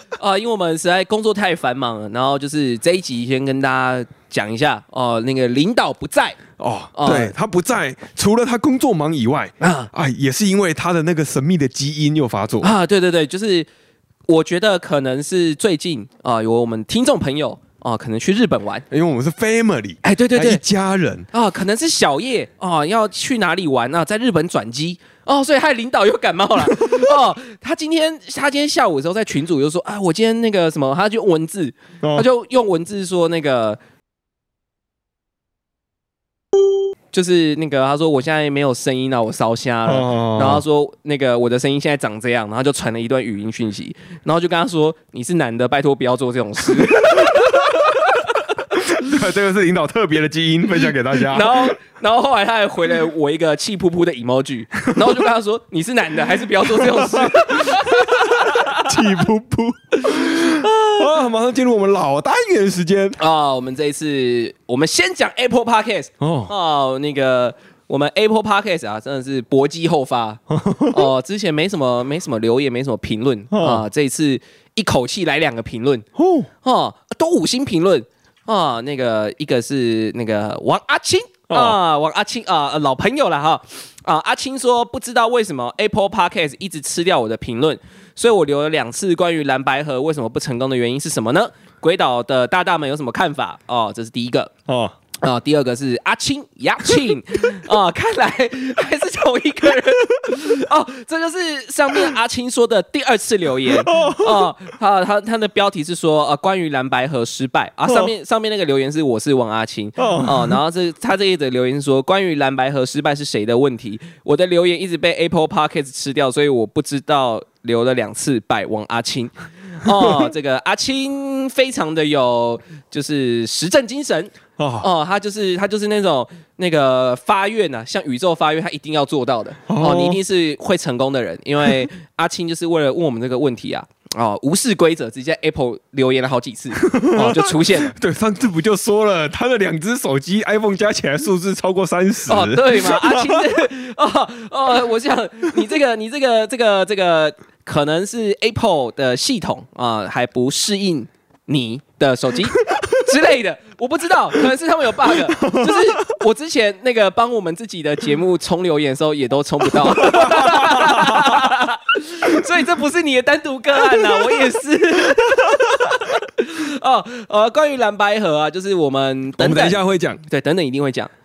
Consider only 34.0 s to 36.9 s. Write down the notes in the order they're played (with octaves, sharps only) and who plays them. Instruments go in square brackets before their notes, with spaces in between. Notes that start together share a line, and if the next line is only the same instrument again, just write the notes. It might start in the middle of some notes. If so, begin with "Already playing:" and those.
[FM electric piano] G4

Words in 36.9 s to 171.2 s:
就是那个，他说我现在没有声音了，我烧瞎了。然后说那个我的声音现在长这样，然后就传了一段语音讯息，然后就跟他说你是男的，拜托不要做这种事。这个是领导特别的基因，分享给大家。然后，然后后来他还回了我一个气噗噗的 emoji，然后就跟他说你是男的，还是不要做这种事。气噗噗啊！马上进入我们老单元时间啊！我们这一次，我们先讲 Apple Podcast 哦哦，那个 我们 Apple Podcast 啊，真的是搏击后发 哦。之前没什么没什么留言，没什么评论啊，这一次一口气来两个评论哦哦，都五星评论啊。那个一个是那个王阿青啊，王阿青啊，老朋友了哈啊。阿青说不知道为什么 Apple Podcast 一直吃掉我的评论。所以我留了两次关于蓝白河为什么不成功的原因是什么呢？鬼岛的大大们有什么看法？哦，这是第一个哦。啊，第二个是阿青亚青啊，看来还是同一个人哦。这就是上面阿青说的第二次留言 哦。他他他的标题是说呃关于蓝白河失败啊。上面上面那个留言是我是王阿青哦，然后这他这一则留言说关于蓝白河失败是谁的问题？我的留言一直被 Apple Podcast 吃掉，所以我不知道留了两次败王阿青 哦。这个阿青非常的有就是实证精神。哦哦，他就是他就是那种那个发愿呐，向宇宙发愿，他一定要做到的哦，你一定是会成功的人，因为阿青就是为了问我们这个问题啊，哦，无视规则，直接 Apple 留言了好几次，哦，就出现了。对，上次不就说了，他的两只手机 iPhone 加起来数字超过三十。哦，对嘛， 阿青，哦哦，我想你这个你这个这个这个 可能是 Apple 的系统啊，还不适应 你的手机。之类的，我不知道，可能是他们有 bug。就是我之前那个帮我们自己的节目充留言的时候，也都充不到。所以这不是你的单独个案呐，我也是。哦，呃，关于蓝白盒啊，就是我们等等一下会讲，对，等等一定会讲